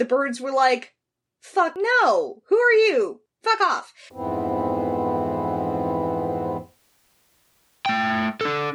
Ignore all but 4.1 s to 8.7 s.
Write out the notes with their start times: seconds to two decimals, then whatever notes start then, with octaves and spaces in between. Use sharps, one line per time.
4.12 F2 G#2 E3 B3 C4
7.86 A3 G5
8.41 D4 A4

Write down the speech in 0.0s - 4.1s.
the birds were like, "Fuck no! Who are you? Fuck off!"